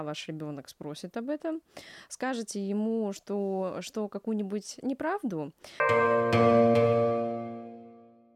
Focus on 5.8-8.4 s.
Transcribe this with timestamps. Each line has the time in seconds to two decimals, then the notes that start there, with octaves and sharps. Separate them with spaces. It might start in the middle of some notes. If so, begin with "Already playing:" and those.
Already playing: A#4 C5 D5
5.89 A#2
6.33 A#2
6.75 A#2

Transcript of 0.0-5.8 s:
ваш ребенок спросит об этом, скажете ему, что, что какую-нибудь неправду,